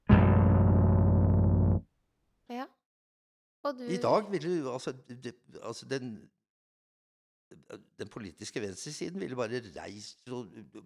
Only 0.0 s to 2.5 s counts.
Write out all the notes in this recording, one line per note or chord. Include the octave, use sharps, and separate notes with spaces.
A1 F#2 B2 G#3